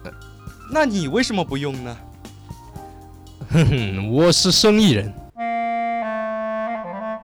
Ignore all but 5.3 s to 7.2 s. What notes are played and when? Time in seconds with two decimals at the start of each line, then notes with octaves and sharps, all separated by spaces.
5.38 A#3
6.03 A3
6.68 A#3
6.75 A3
6.84 F3
6.92 G3
7.00 A3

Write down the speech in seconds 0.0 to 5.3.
那你为什么不用呢？哼哼，我是生意人，